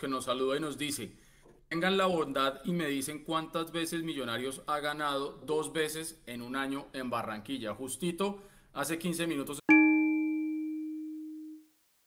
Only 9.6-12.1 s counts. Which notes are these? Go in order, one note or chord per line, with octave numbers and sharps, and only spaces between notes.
D#4 D7